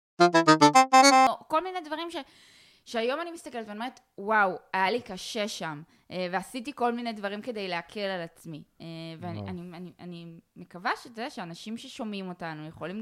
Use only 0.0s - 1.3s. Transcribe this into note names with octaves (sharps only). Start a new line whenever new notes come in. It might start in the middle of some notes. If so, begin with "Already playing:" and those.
F3 F4
E3 E4
D#3 D#4
D3 D4
C4
C4
C#4
C4